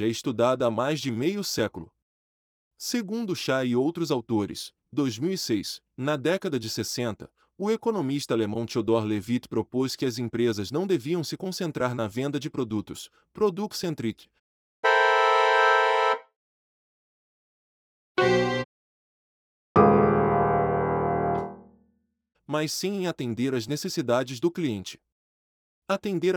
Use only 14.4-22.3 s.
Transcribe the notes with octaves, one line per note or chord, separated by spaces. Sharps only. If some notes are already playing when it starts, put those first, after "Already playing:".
A4 A#4 C5 E5 G5 B5
B1 F#4 G4 C5
D#1 C#2 G#3 A4 D6 D#6